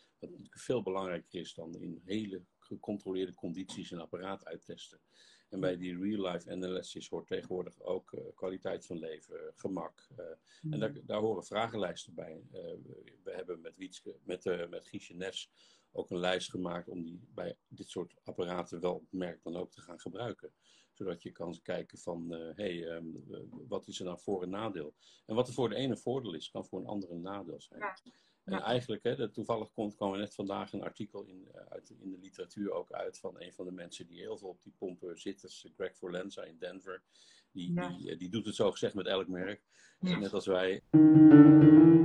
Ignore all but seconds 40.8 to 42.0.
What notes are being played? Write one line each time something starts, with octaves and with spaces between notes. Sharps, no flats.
D#3
D#3
D3
D#3
D#3
E3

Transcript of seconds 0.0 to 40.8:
Wat natuurlijk veel belangrijker is dan in hele gecontroleerde condities een apparaat uittesten. En bij die real-life analysis hoort tegenwoordig ook uh, kwaliteit van leven, gemak. Uh, mm. En daar, daar, horen vragenlijsten bij. We hebben met, Wietske, met, met Giesje Nefs ook een lijst gemaakt om die bij dit soort apparaten wel op merk dan ook te gaan gebruiken. Zodat je kan kijken van, hé, hey, um, wat is er nou voor- en nadeel? En wat er voor de ene voordeel is, kan voor een andere een nadeel zijn. Ja. En eigenlijk, hè, toevallig komt, kwam er net vandaag een artikel in, uh, uit, in de literatuur ook uit van een van de mensen die heel veel op die pompen zitten, Greg Forlenza in Denver. Die, die, eh, die, doet het zo gezegd met elk merk, net als wij.